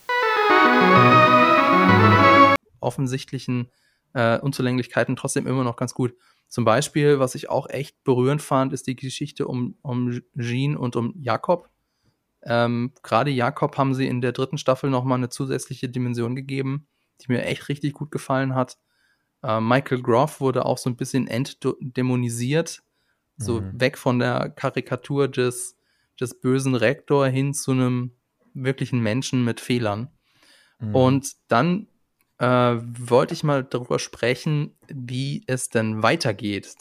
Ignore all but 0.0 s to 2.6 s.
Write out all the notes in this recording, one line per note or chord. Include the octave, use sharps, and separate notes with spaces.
B4
A4
G#4
D#4 F#4
B3
G#4
F#3
C#5
B2 D#5
D#4
B3
E4
C#4
F#3
G#2 B4
A4
E4
B4
C#4 C#5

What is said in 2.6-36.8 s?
offensichtlichen äh, Unzulänglichkeiten trotzdem immer noch ganz gut. Zum Beispiel, was ich auch echt berührend fand, ist die Geschichte um, um Jean und um Jakob. Ähm, Gerade Jakob haben sie in der dritten Staffel nochmal eine zusätzliche Dimension gegeben, die mir echt richtig gut gefallen hat. Äh, Michael Groff wurde auch so ein bisschen entdämonisiert, so mhm. weg von der Karikatur des, des bösen Rektor hin zu einem wirklichen Menschen mit Fehlern. Mhm. Und dann äh, wollte ich mal darüber sprechen, wie es denn weitergeht.